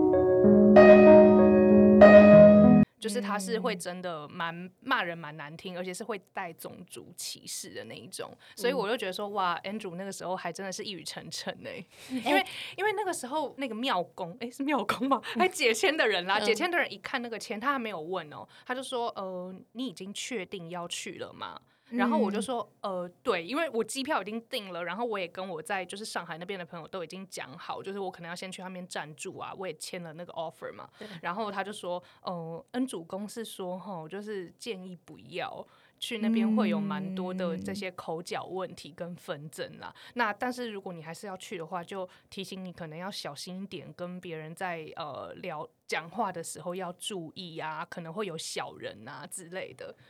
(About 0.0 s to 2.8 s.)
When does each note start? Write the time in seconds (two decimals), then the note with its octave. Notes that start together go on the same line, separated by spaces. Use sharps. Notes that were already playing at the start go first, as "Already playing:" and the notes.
Already playing: D#4 F#4
0.13 C#5
0.44 G#3
0.76 F#4 D#5
1.07 D#4
1.39 C#5
1.71 G#3
2.01 G#3 D#5
2.33 E3
2.64 B3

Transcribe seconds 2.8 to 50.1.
就是他是会真的蛮骂人蛮难听，而且是会带种族歧视的那一种，所以我就觉得说哇，Andrew 那个时候还真的是一语成谶哎，因为 因为那个时候那个庙公哎是庙公吗？还解签的人啦，解签的人一看那个签，他还没有问哦，他就说呃你已经确定要去了吗？然后我就说，呃，对，因为我机票已经订了，然后我也跟我在就是上海那边的朋友都已经讲好，就是我可能要先去那边暂住啊，我也签了那个 offer 嘛。然后他就说，呃，恩主公是说，哈，就是建议不要。去那边会有蛮多的这些口角问题跟纷争啦。那但是如果你还是要去的话，就提醒你可能要小心一点，跟别人在呃聊讲话的时候要注意啊，可能会有小人啊之类的。